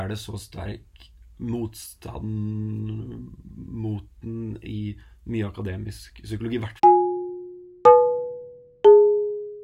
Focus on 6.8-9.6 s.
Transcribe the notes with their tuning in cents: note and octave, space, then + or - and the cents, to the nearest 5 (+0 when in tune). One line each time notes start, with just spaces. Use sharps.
F4 +45 G#5 +0
B4 -10 A5 -45 D#6 -35
G#4 +0 A5 +0